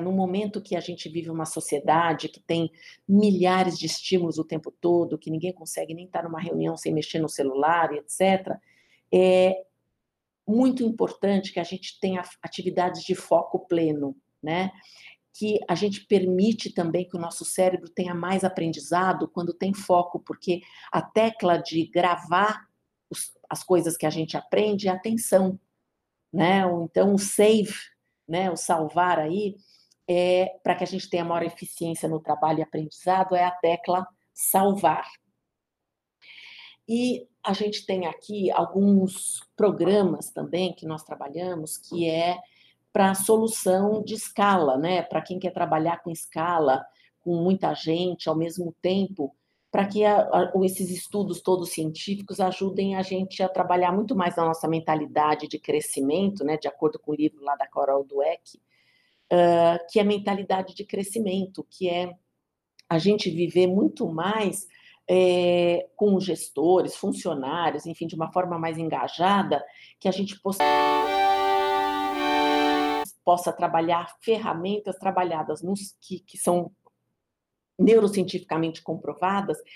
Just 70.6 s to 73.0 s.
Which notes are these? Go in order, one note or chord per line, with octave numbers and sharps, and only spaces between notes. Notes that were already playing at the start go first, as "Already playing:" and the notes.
Already playing: D4 F#4 A4
D4 G4 G5
D4 F#4 A4 G5